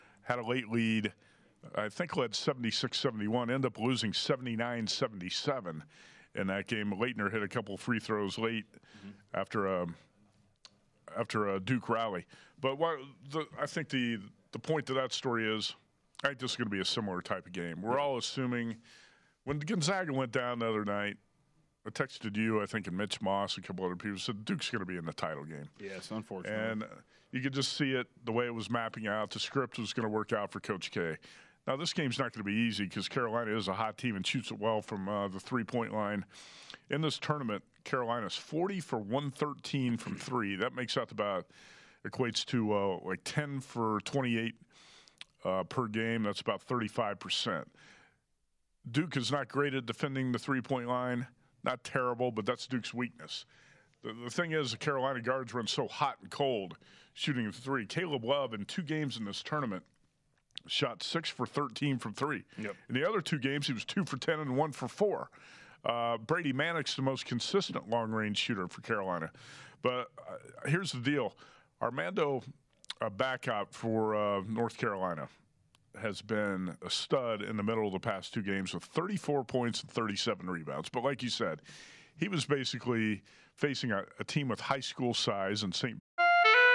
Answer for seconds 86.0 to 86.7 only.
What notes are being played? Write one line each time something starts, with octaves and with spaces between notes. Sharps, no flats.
F5
A4
B4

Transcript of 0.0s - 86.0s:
had a late lead. I think led 76 71, end up losing 79 77 in that game. Laettner hit a couple free throws late mm-hmm. after a, after a Duke rally. But what the, I think the, the point to that story is I think this is going to be a similar type of game. We're all assuming when Gonzaga went down the other night, I texted you, I think, and Mitch Moss, a couple other people said Duke's going to be in the title game. Yes, unfortunately. And uh, you could just see it the way it was mapping out. The script was going to work out for Coach K. Now, this game's not going to be easy because Carolina is a hot team and shoots it well from uh, the three point line. In this tournament, Carolina's 40 for 113 from three. That makes out about, equates to uh, like 10 for 28 uh, per game. That's about 35%. Duke is not great at defending the three point line. Not terrible, but that's Duke's weakness. The, the thing is, the Carolina guards run so hot and cold shooting the three. Caleb Love, in two games in this tournament, shot six for 13 from three. Yep. In the other two games, he was two for 10 and one for four. Uh, Brady Manek's the most consistent long range shooter for Carolina. But uh, here's the deal Armando Bacot for uh, North Carolina has been a stud in the middle of the past two games with 34 points and 37 rebounds. But like you said, he was basically facing a, a team with high school size in St.